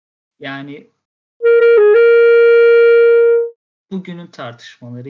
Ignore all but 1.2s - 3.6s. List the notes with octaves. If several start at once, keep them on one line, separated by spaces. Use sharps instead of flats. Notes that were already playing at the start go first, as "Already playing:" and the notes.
A#4
A#4
G#4
A#4